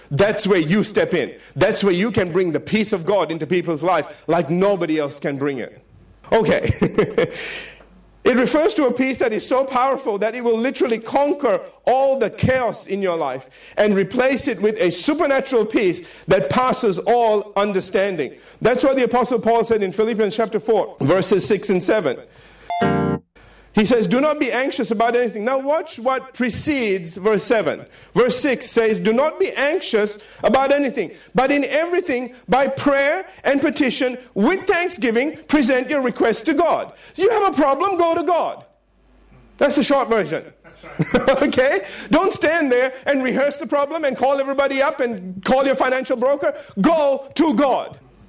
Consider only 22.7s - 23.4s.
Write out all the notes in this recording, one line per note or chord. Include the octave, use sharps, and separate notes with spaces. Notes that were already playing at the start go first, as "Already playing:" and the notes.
Already playing: F5 A5
F2 D3 G3 A#3